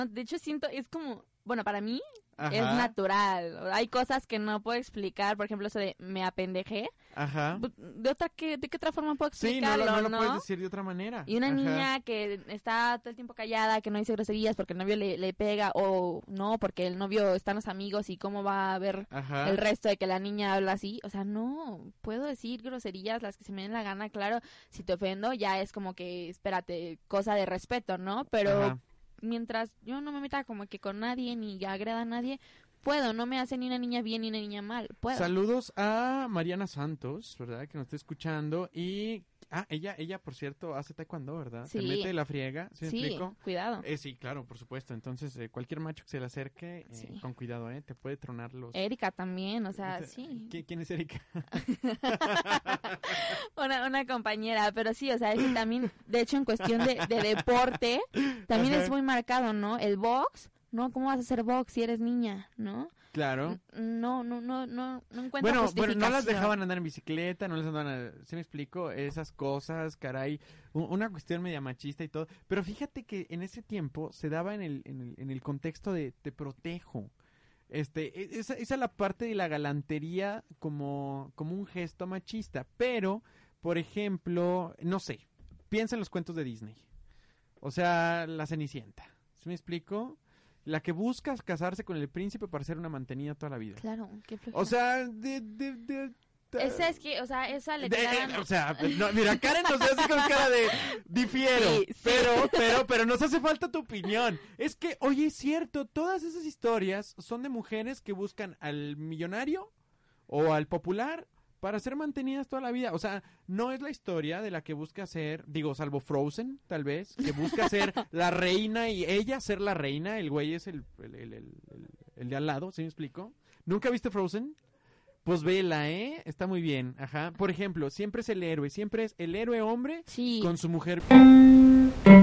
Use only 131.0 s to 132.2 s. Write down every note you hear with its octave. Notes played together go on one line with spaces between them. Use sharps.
C4
G3